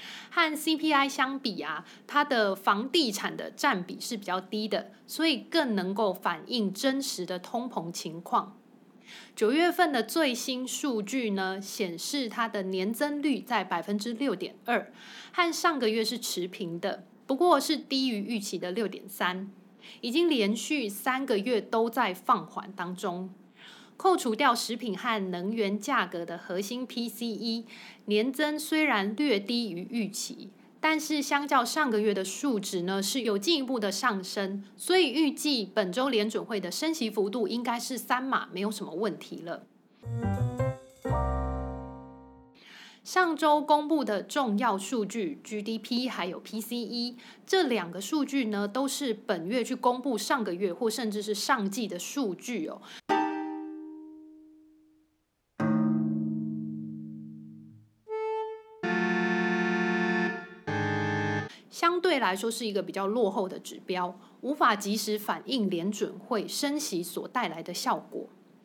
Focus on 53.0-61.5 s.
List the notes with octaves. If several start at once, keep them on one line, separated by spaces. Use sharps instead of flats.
D#4 G4 A5
A2 D#3
A4
F3 F#3 A3 F4
G#2 D3 D#3 G#4 A4 G5